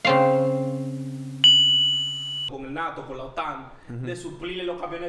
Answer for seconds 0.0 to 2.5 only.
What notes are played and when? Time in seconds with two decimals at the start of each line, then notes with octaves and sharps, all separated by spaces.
0.05 C#3 C4 F5
1.44 F#7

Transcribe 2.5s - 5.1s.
con el NATO, con la OTAN, de suplirle los camiones